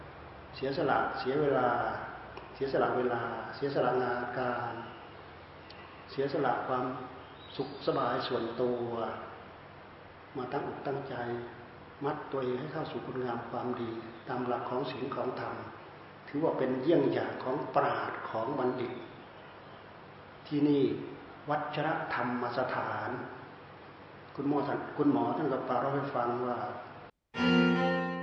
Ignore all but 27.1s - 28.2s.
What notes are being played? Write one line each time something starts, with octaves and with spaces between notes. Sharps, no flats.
F2 B3 A#4
C4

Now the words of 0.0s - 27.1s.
เสียสละเสียเวลาเสียสละเวลาเสียสละงานการเสียสละความสุขสบายส่วนตัวมาตั้งอกตั้งใจมัดตัวเองให้เข้าสู่คุณงามความดีตามหลักของศีลของธรรมถือว่าเป็นเยี่ยงอย่างของปราดของบัณฑิตที่นี่วัชรธรรมสถานคุณหมอท่านคุณหมอท่านก็ปรารให้ฟังว่า